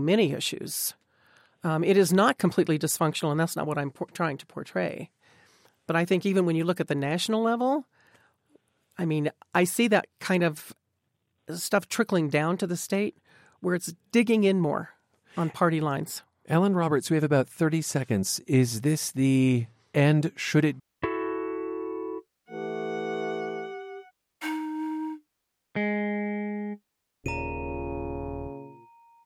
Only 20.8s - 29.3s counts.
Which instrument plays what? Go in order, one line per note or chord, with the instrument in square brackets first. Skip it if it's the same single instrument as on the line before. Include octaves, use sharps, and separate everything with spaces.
[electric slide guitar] E4 F#4 A4
[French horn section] E3 A3 [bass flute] G4 [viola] F#5
[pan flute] D#4
[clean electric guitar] G#3
[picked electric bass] D#1 [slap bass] A#2 [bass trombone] C#3 [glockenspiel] A#5 D#7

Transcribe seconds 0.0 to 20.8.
many issues. Um, it is not completely dysfunctional, and that's not what I'm por- trying to portray. But I think even when you look at the national level, I mean, I see that kind of stuff trickling down to the state where it's digging in more on party lines. Ellen Roberts, we have about 30 seconds. Is this the end, should it